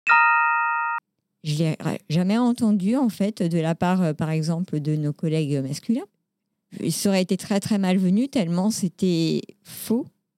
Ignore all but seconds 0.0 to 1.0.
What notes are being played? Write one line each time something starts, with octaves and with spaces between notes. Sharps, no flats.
A#5 D#6 F6 A#6 D#7 E7